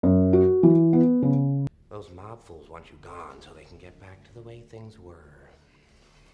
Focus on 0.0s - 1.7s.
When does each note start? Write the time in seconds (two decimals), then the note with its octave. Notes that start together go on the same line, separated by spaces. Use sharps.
0.03 F#2
0.33 F#4
0.63 E3
0.93 B3
1.22 C#3